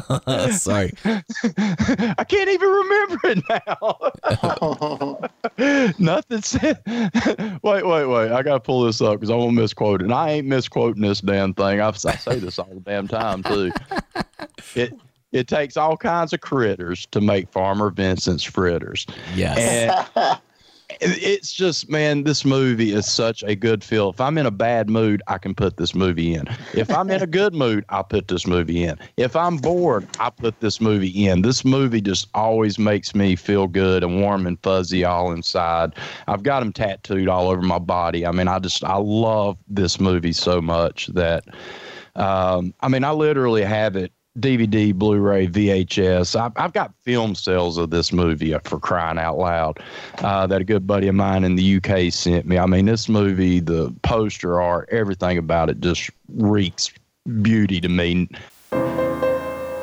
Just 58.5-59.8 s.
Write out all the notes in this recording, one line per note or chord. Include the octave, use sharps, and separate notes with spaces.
E2 C#3 E3 C5
C5
C5